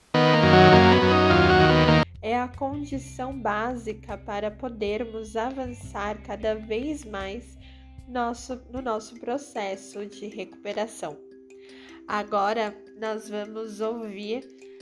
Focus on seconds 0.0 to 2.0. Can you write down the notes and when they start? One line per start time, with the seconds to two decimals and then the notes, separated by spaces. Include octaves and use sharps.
0.14 D#3 B3
0.33 A#3
0.43 F#2
0.53 F#3
0.72 F#2 A#3
0.92 B3
1.02 F#2
1.11 D#4
1.30 D#2 F4
1.50 F#4
1.60 D#3
1.69 B3
1.88 D#3 A#3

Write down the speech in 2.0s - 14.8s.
é a condição básica para podermos avançar cada vez mais nosso, no nosso processo de recuperação. Agora nós vamos ouvir